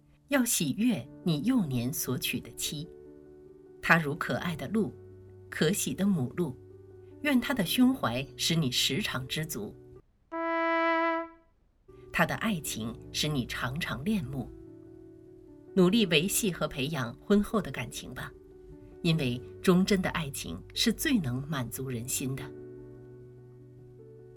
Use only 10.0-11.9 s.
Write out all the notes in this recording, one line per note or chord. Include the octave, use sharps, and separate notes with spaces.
E4